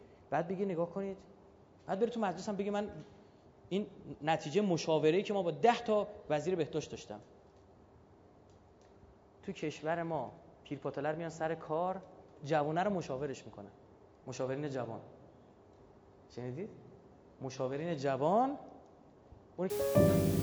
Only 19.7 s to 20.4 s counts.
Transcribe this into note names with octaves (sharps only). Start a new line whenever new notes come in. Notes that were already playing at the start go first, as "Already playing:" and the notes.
Already playing: G#4
C#5
G#1 F#2 C#3 E3 G3 D5